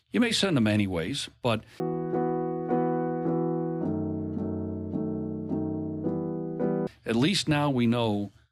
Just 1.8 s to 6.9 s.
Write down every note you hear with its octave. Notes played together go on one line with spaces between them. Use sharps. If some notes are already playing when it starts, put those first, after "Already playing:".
Already playing: E3 B3 F#4
E3 B3 F#4
E3 B3 F#4
E3 B3 F#4
F#2 D#3 A3
F#2 D#3 A3
F#2 D#3 A3
F#2 D#3 A3
E3 G3 B3
E3 G3 B3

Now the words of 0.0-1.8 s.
You may send them anyways, but